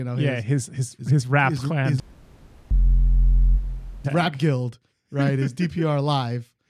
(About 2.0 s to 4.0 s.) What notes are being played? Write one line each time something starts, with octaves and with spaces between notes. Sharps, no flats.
F1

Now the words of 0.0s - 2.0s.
know, yeah, his his his, rap his, clan his